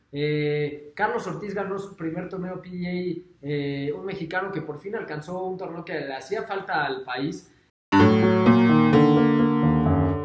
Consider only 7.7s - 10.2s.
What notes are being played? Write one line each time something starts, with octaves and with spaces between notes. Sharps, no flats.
G2
A2 F#3
F#3
A#2 A#3
D#3
D3 A#3
A#3
A#3
D#2
F#2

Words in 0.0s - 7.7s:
Eh, Carlos Ortiz ganó su primer torneo PGA, un mexicano que por fin alcanzó un torneo que le hacía falta al país